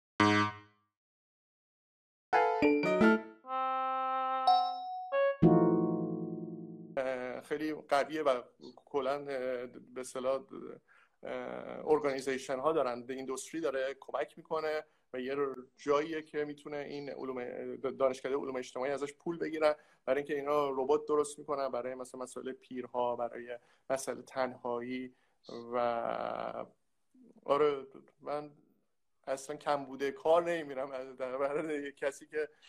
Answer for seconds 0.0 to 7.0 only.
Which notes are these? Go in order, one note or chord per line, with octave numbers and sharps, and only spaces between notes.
G#2
A4 B4 F5 F#5 G#5
D4 A4 D7
F#3 D#5 D7
A3 E4 A4 F6
C4
F#5
C#5
E3 F3 A3 D#4 F4 F#4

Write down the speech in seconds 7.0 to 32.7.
خیلی قویه و کلا به اصطلاح ارگانیزیشن ها دارن. به ایندوستری داره کمک می‌کنه. و یه جاییه که می‌تونه این علوم دانشکده علوم اجتماعی ازش پول بگیرن برای اینکه اینا ربات درست می‌کنن برای مثلا مسئله پیرها برای مسئله تنهایی و آره من اصلا کم بوده کار نمیرم برای کسی که